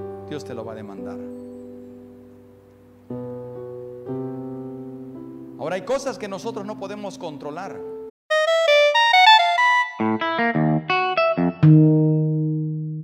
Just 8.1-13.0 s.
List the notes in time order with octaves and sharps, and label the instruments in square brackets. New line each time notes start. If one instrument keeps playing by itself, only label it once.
[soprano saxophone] D#5
E5
D5
A#5
F#5
A5
F5
B5
[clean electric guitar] A2
E4
A#3
D#2
F#4
E5
F2
[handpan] D#3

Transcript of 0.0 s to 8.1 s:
Dios te lo va a demandar. Ahora hay cosas que nosotros no podemos controlar.